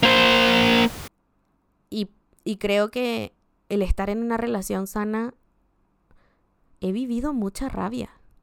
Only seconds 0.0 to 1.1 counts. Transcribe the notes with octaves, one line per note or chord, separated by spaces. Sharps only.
A#3 C5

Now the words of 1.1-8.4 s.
y, creo que el estar en una relación sana, he vivido mucha rabia